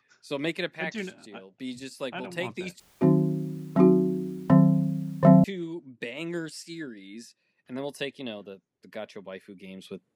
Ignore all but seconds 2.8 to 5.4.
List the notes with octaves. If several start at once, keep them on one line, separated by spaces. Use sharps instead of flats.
D#3 F#3 C4 D#4 F#4
D#3 F#3 C4 D#4 F#4
D#3 F#3 C4
D#3 F#3 C4